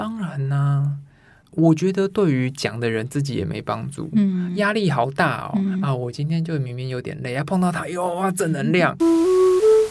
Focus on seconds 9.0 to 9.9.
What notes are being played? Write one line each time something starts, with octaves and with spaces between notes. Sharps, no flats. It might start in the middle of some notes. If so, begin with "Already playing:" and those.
Already playing: E4
F#4
A4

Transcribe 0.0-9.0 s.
当然啦、啊，我觉得对于讲的人自己也没帮助。嗯，压力好大哦。嗯、啊，我今天就明明有点累啊，碰到他哟哇正能量。